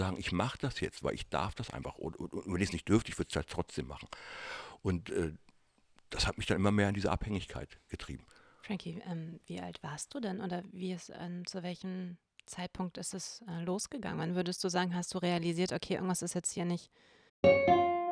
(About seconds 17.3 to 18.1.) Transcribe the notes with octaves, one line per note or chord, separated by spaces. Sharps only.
C#5
F4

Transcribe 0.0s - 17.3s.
sagen, ich mache das jetzt, weil ich darf das einfach und, und, und wenn ich es nicht dürfte, ich würde es halt trotzdem machen. Und äh, das hat mich dann immer mehr in diese Abhängigkeit getrieben. Frankie, ähm, wie alt warst du denn oder wie ist, ähm, zu welchen Zeitpunkt ist es äh, losgegangen? Wann würdest du sagen, hast du realisiert, okay, irgendwas ist jetzt hier nicht,